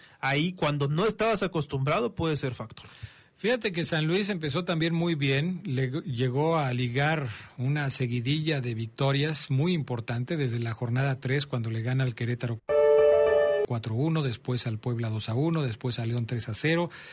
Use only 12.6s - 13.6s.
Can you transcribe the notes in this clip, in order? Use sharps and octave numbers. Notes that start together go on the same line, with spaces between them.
A4 D5
A4 D5
E5
G#4 D5